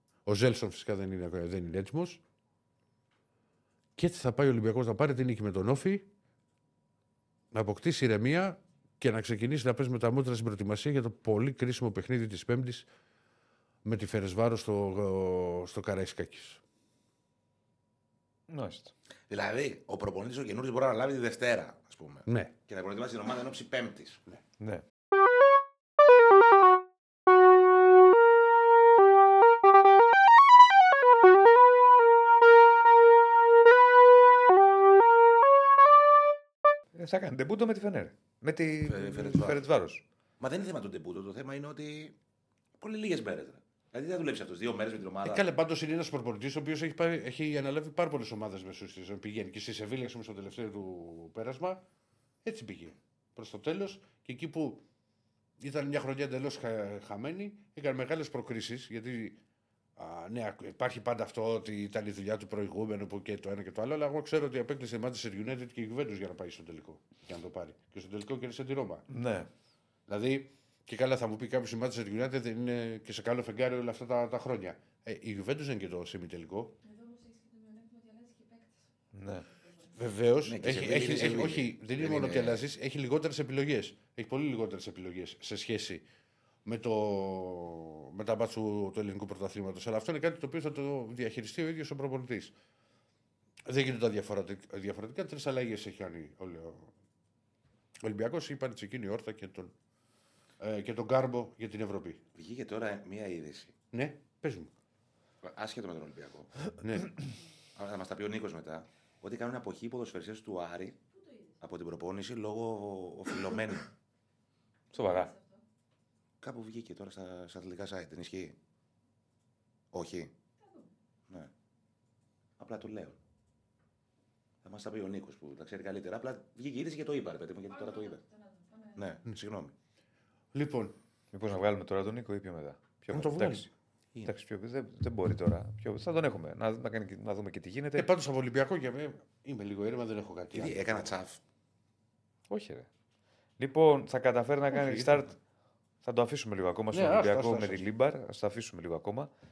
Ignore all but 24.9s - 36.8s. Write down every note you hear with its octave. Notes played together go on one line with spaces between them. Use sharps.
G4
B4
C#5
D5
B4
A#4
G4
A#4
G4
F#4
F#4
A#4
G4
A#4
G4
G4
G4
A#4
G5
A#5
C#6
B5
B5
G5
F#5
C#5
B4
A#4
F#4
G4
A#4
B4
A#4
A#4
A#4
A#4
B4
F#4
G4
A#4
C#5
C#5
D5
D5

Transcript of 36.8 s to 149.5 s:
Ε, θα κάνει τεμπούτο με τη Φενέρ. Με τη Φερετσβάρος. Φερετσβάρο. Μα δεν είναι θέμα του τεμπούτο. Το θέμα είναι ότι. Πολύ λίγες μέρες. Δηλαδή, δεν θα δουλέψει αυτός δύο μέρες με την ομάδα. Ε, Κάλε πάντως είναι ένας προπονητής ο οποίος έχει, πάρει- έχει αναλάβει πάρα πολλές ομάδες μέσω τη ζωή. Πηγαίνει και στη Σεβίλια, ας πούμε, στο τελευταίο του πέρασμα. Έτσι πήγε. Προς το τέλος και εκεί που ήταν μια χρονιά εντελώς χαμένη, έκανε μεγάλες προκρίσεις. Γιατί α, ναι, υπάρχει πάντα αυτό ότι ήταν η δουλειά του προηγούμενου που και το ένα και το άλλο. Αλλά εγώ ξέρω ότι απέκλεισε η Manchester United και η Juventus για να πάει στο τελικό. Για να το πάρει. Και στο τελικό κέρδισε τη Ρώμα. Ναι. Δηλαδή, και καλά θα μου πει κάποιος η Manchester United δεν είναι και σε καλό φεγγάρι όλα αυτά τα, τα χρόνια. Ε, η Juventus δεν είναι και το σεμιτελικό. Εδώ όμως έχεις και το μειονέκτημα ότι αλλάζεις και παίκτη. ναι. Βεβαίως. Ναι, και έχει, σε έχει, Βίλη, έχει, σε όχι, Βίλη. δεν είναι Δεν μόνο είναι- ότι αλλάζεις, έχει λιγότερες επιλογές. Έχει πολύ λιγότερες επιλογές σε σχέση με, το, με τα μπάτς του, του ελληνικού πρωταθλήματος. Αλλά αυτό είναι κάτι το οποίο θα το διαχειριστεί ο ίδιος ο προπονητής. Δεν γίνονται τα διαφορετικά. διαφορετικά Τρεις αλλαγές έχει κάνει ο, ο Ολυμπιακός. Είπαν τσεκίνη όρθα και τον, ε, και τον Κάρμπο για την Ευρώπη. Βγήκε τώρα μία είδηση. Ναι, πες μου. Άσχετο με τον Ολυμπιακό. ναι. Αλλά θα μας τα πει ο Νίκος μετά. Ότι κάνουν αποχή ποδοσφαιριστές του Άρη από την προπόνηση λόγω οφειλωμένου. Σοβαρά. Κάπου βγήκε τώρα στα, στα αθλητικά site. Δεν ισχύει; Όχι. Ναι. Απλά το λέω. Θα μας τα πει ο Νίκος που τα ξέρει καλύτερα. Απλά βγήκε η είδηση και το είπα, ρε παιδί μου, γιατί τώρα το είδα. Ναι, συγγνώμη. Λοιπόν, Μήπως να βγάλουμε τώρα τον Νίκο ή πιο μετά. Πιο Να μετά. το βγάλουμε. Εντάξει. Εντάξει, πιο, δεν, δεν μπορεί τώρα. Πιο, θα τον έχουμε. Να, να, κάνει, να δούμε και τι γίνεται. ε, πάντως από Ολυμπιακό για μένα είμαι λίγο έρευνα, δεν έχω κάτι. Τι, άλλο. έκανα τσαφ. Όχι, ρε. Λοιπόν, θα καταφέρει να κάνει Όχι, start. Θα το αφήσουμε λίγο ακόμα στον Ναι, άστο, Ολυμπιακό άστο, με άστο. τη Λίμπαρ. Α το αφήσουμε λίγο ακόμα